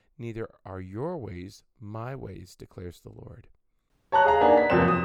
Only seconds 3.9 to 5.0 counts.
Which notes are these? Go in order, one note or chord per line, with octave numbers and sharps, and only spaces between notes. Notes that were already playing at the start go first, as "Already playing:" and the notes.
C#5 A5 A#5 F#6
G#4 F5 A#5
A#3 D4 D#4 B4 F#5 G#5
B6
F1 F2 F#3 A#3 C4 E7
D#6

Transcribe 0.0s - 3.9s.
neither are your ways my ways, declares the Lord.